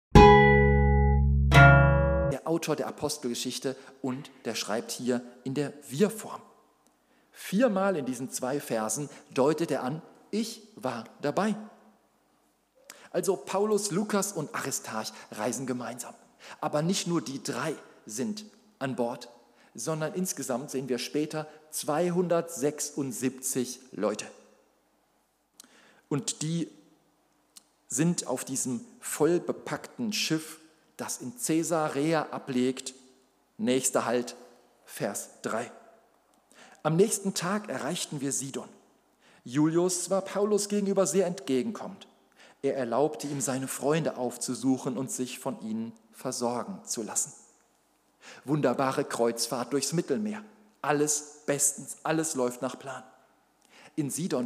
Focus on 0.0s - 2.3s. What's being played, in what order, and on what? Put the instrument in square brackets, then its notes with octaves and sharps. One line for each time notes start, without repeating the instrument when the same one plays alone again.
[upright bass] C#2 [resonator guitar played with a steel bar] G#4 B4
[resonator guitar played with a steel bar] C#3 E3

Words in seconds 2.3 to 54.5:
der Autor der Apostelgeschichte und der schreibt hier in der Wir-Form. Viermal in diesen zwei Versen deutet er an, ich war dabei. Also Paulus, Lukas und Aristarch reisen gemeinsam. Aber nicht nur die drei sind an Bord, sondern insgesamt sehen wir später 276 Leute. Und die sind auf diesem voll bepackten Schiff, das in Caesarea ablegt. Nächster Halt, Vers 3. Am nächsten Tag erreichten wir Sidon. Julius war Paulus gegenüber sehr entgegenkommend. Er erlaubte ihm, seine Freunde aufzusuchen und sich von ihnen versorgen zu lassen. Wunderbare Kreuzfahrt durchs Mittelmeer. Alles bestens, alles läuft nach Plan. In Sidon